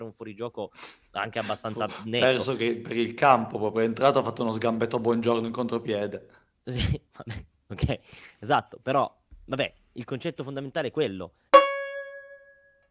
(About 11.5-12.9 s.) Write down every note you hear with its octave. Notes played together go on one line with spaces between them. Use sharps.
C#5